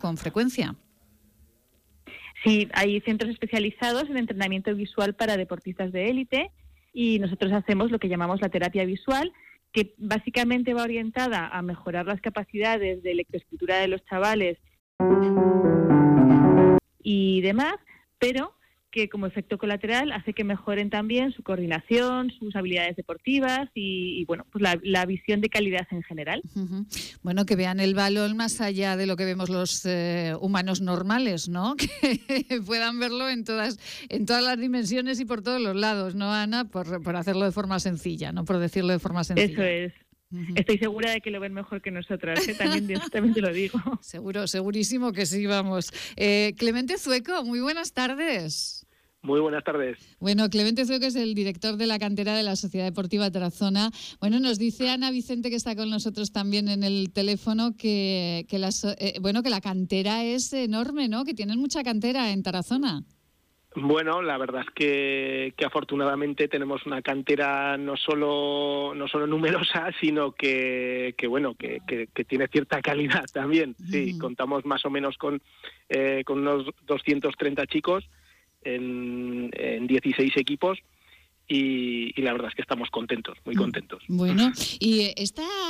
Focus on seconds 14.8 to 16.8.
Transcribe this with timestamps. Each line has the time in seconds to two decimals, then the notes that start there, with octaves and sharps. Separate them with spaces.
15.00 F#3
15.10 G3
15.37 F#3
15.64 E3
15.90 D3
16.17 C3
16.30 D3
16.44 F#3
16.57 F#3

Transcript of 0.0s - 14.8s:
con frecuencia. Sí, hay centros especializados en entrenamiento visual para deportistas de élite y nosotros hacemos lo que llamamos la terapia visual, que básicamente va orientada a mejorar las capacidades de lectoescritura de los chavales